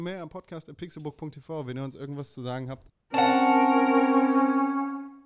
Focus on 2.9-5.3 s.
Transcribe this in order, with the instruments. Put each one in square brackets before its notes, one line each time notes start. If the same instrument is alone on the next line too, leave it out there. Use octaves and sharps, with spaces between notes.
[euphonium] C4 [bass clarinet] C#4 [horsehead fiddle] A#4 [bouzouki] F#5 A5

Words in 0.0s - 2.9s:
Mail an podcast.pixelbook.tv. Wenn ihr uns irgendwas zu sagen habt,